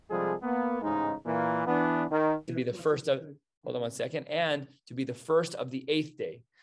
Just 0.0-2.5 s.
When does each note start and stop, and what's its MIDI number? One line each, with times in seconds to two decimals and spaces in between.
0.11 0.34 48
0.11 0.34 53
0.11 0.34 55
0.11 0.34 56
0.11 0.34 68
0.11 0.34 69
0.42 0.79 58
0.42 0.79 59
0.82 1.14 33
0.82 1.14 44
0.82 1.14 49
0.82 1.14 56
0.82 1.14 63
1.26 1.66 46
1.26 1.66 52
1.26 1.66 58
1.67 2.05 52
1.67 2.05 59
1.67 2.05 62
2.10 2.34 51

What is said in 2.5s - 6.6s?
to be the first of, hold on one second, and to be the first of the eighth day.